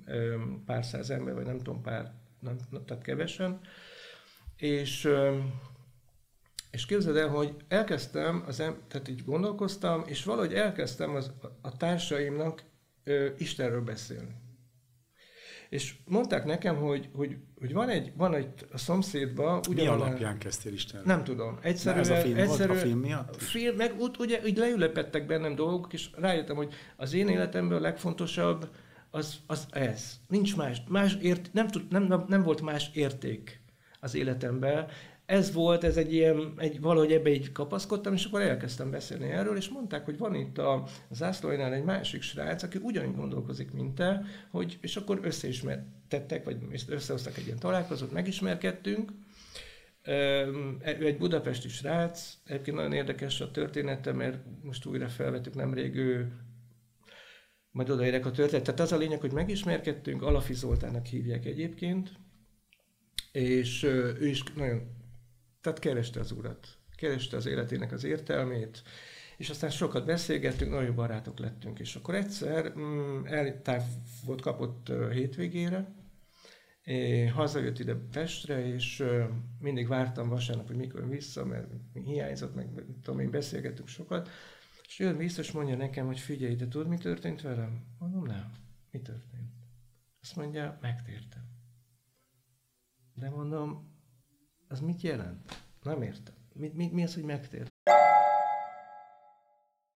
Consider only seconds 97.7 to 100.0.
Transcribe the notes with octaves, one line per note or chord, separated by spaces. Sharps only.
D5 F5 F#5 G#5 E6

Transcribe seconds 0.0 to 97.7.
pár száz ember, vagy nem tudom, pár, nem, tehát kevesen. És és képzeld el, hogy elkezdtem, az em- tehát így gondolkoztam, és valahogy elkezdtem az, a társaimnak ö, Istenről beszélni. És mondták nekem, hogy, hogy, hogy van egy, van egy a szomszédban... Mi alapján kezdtél Istenről? Nem tudom. Egyszerűen, ez a film egyszerű, volt a film miatt? Film, meg úgy, ugye, úgy leülepettek bennem dolgok, és rájöttem, hogy az én életemben a legfontosabb az, az ez. Nincs más. más ért, nem, tud, nem, nem, nem volt más érték az életemben, ez volt, ez egy ilyen, egy, valahogy ebbe így kapaszkodtam, és akkor elkezdtem beszélni erről, és mondták, hogy van itt a zászlóinál egy másik srác, aki ugyanúgy gondolkozik, mint te, hogy, és akkor összeismertettek, vagy összehoztak egy ilyen találkozót, megismerkedtünk, ő egy budapesti srác, egyébként nagyon érdekes a története, mert most újra felvettük nemrég, ő majd odaérek a történet. Tehát az a lényeg, hogy megismerkedtünk, Alafi Zoltának hívják egyébként, és ő is nagyon tehát kereste az Urat, kereste az életének az értelmét, és aztán sokat beszélgettünk, nagyon barátok lettünk, és akkor egyszer mm, eltáv volt kapott hétvégére, hazajött ide Pestre, és mindig vártam vasárnap, hogy mikor vissza, mert hiányzott, meg tudom én, beszélgettünk sokat. És jön vissza, és mondja nekem, hogy figyelj, de tudod, mi történt velem? Mondom, nem. Mi történt? Azt mondja, megtértem. De mondom, az mit jelent? Nem értem. Mi, mi, mi az, hogy megtér?